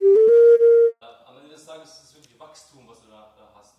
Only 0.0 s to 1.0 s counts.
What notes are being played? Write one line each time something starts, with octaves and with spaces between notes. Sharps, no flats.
G4
A4
A#4
A#4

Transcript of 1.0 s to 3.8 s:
des Tages ist es wirklich Wachstum, was du da, da hast.